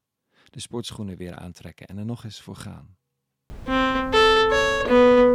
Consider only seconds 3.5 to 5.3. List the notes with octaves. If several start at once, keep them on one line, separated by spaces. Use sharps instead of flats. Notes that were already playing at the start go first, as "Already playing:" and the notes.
C4
A4
C#5
B3